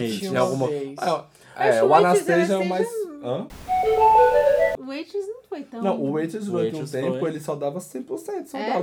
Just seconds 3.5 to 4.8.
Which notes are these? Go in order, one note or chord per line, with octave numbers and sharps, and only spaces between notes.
F#5
A4
A5
B4
D5
C#5
E5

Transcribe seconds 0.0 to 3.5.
hit hit. Em alguma... vez. É, é, o Anastasia é o mais. Hã?